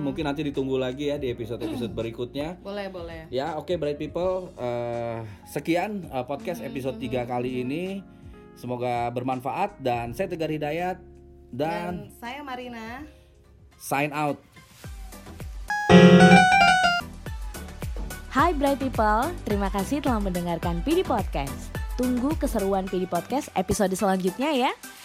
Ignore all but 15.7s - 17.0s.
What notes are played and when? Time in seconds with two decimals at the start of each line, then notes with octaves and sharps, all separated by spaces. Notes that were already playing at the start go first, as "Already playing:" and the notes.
Already playing: G#5
15.90 F#2 C#3 F3
16.20 F#5
16.31 G5
16.36 F#5
16.52 G5
16.61 F5
16.68 F#5
16.84 F5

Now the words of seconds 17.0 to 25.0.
Hai Bright People, terima kasih telah mendengarkan PD Podcast. Tunggu keseruan PD Podcast episode selanjutnya ya.